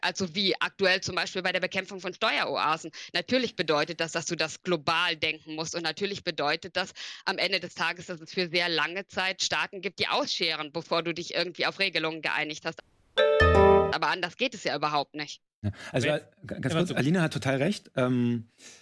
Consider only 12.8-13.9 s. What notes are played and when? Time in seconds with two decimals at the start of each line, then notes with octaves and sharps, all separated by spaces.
13.18 A4 C5 D5
13.40 E2 D#5 A6
13.55 G3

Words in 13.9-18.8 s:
Aber anders geht es ja überhaupt nicht. Ja. Also Wer- äh, ganz kurz, Alina hat total recht. Ähm,